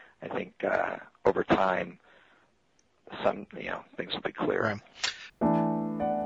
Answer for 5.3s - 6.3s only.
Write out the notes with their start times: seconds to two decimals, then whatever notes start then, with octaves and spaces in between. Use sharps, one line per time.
5.41 E3 A3 D4
6.00 D5 F#5